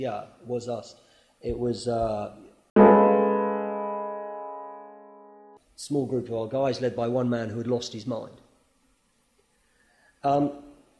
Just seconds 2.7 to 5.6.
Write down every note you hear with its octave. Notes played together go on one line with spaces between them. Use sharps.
G#3 C#4 A4 B4 F5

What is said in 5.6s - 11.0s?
small group of our guys led by one man who had lost his mind. Um,